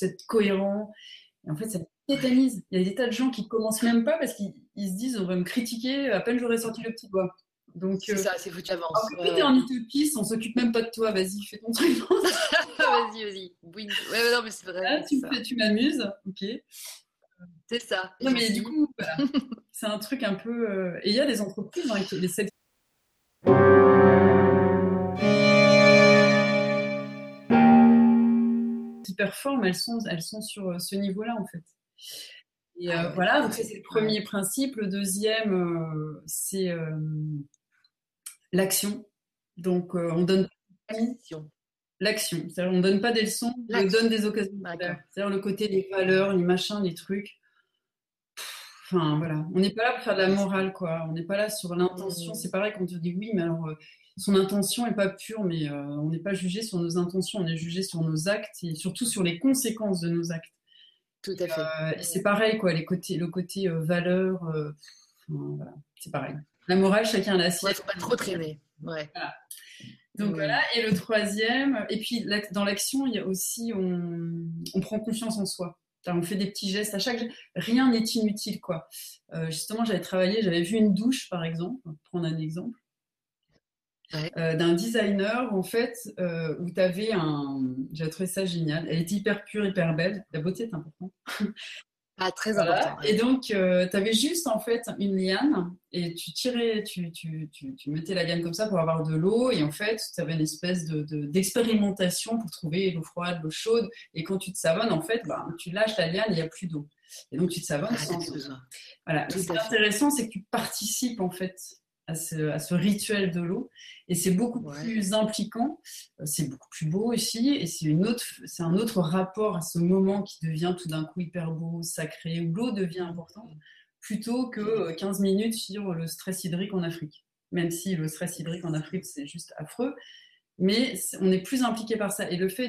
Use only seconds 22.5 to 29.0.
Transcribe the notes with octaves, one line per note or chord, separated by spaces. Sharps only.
G2 C3 F#3 C#4 G4 C5
C#3 G#3 D5
A#3 G4 A#4 G5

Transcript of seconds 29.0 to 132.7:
qui performent, elles sont, elles sont sur euh, ce niveau-là en fait. Et ah voilà, donc c'est le premier principe. Le deuxième, euh, c'est euh, l'action. Donc euh, on donne l'action. L'action. C'est-à-dire on donne pas des leçons, on donne des occasions de faire. C'est-à-dire le côté des valeurs, les machins, les trucs. Enfin voilà, on n'est pas là pour faire de la morale, quoi. On n'est pas là sur l'intention. Mmh. C'est pareil quand on dit oui, mais alors son intention est pas pure, mais on n'est pas jugé sur nos intentions, on est jugé sur nos actes et surtout sur les conséquences de nos actes. Tout à fait. Euh, c'est pareil, quoi, les côtés, le côté euh, valeur, euh, voilà, c'est pareil. La morale, chacun la sienne. Ouais, faut pas trop traîner. Ouais. Donc voilà. Et le troisième, et puis dans l'action, il y a aussi, on, on prend confiance en soi. on fait des petits gestes à chaque. Rien n'est inutile, quoi. justement, j'avais travaillé, j'avais vu une douche, par exemple, pour prendre un exemple. Euh, d'un designer en fait euh, où tu avais un j'ai trouvé ça génial. Elle était hyper pure hyper belle. La beauté est importante. Ah très important et donc euh, tu avais juste en fait une liane et tu tirais tu, tu, tu, tu, mettais la liane comme ça pour avoir de l'eau et en fait tu avais une espèce de d'expérimentation pour trouver l'eau froide l'eau chaude. Et quand tu te savonnes en fait bah, tu lâches la liane il n'y a plus d'eau. Et donc tu te savonnes ah, sans eau. voilà. Ce qui est intéressant c'est que tu participes en fait à ce, rituel de l'eau. Et c'est beaucoup plus impliquant, euh, c'est beaucoup plus beau aussi, et c'est une autre, c'est un autre rapport à ce moment qui devient tout d'un coup hyper beau, sacré, où l'eau devient importante, plutôt que 15 euh, minutes sur le stress hydrique en Afrique. Même si le stress hydrique en Afrique, c'est juste affreux. Mais on est plus impliqué par ça. Et le fait